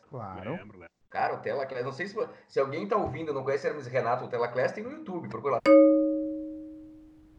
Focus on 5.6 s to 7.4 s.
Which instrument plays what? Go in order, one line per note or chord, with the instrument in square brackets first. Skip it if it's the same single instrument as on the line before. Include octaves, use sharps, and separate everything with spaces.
[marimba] D#4 C#5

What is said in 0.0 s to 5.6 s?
Claro. Lembro, lembro. Cara, o Telaclass, não sei se, se alguém tá ouvindo não conhece Hermes Renato, o Telaclass tem no YouTube, procura lá,